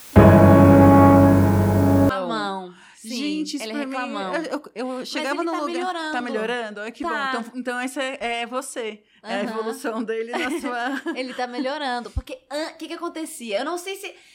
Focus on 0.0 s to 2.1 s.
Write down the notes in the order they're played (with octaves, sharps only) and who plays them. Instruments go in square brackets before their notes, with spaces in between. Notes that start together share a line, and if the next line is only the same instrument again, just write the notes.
[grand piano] G1 F#2 C#3 E3 G#3 [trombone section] C#4
[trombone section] C#4